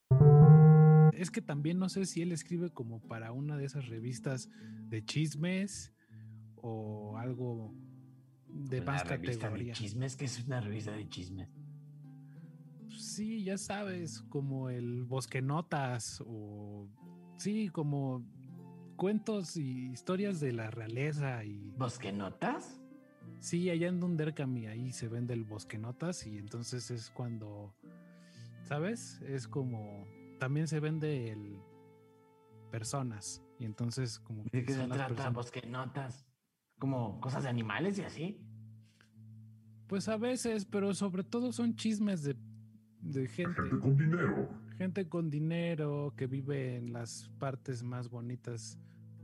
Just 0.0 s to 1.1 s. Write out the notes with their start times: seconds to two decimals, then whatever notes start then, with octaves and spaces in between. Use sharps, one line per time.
0.11 C3
0.20 D3
0.42 D#3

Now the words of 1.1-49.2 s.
Es que también no sé si él escribe como para una de esas revistas de chismes o algo de Una más categoría. de chismes, que es una revista de chismes. Sí, ya sabes, como el Bosque Notas o sí, como cuentos y historias de la realeza y ¿Bosque notas? sí, allá en Dunderkami ahí se vende el Bosque Notas y entonces es cuando, ¿sabes? Es como también se vende el personas y entonces como ¿De qué se trata? personas- ¿Bosque notas? ¿Como cosas de animales y así? Pues a veces, pero sobre todo son chismes de, de gente. Gente con dinero. Gente con dinero que vive en las partes más bonitas